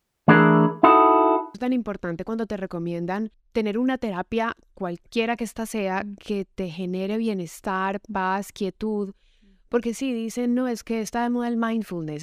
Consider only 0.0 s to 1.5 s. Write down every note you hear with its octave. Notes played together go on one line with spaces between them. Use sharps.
E3 A3 D4 E4 G#4 A#4
D#4 E4 F#4 A4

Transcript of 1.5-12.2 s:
es tan importante cuando te recomiendan tener una terapia, cualquiera que ésta sea, que te genere bienestar, paz, quietud, porque sí, dicen, no, es que está de moda el mindfulness,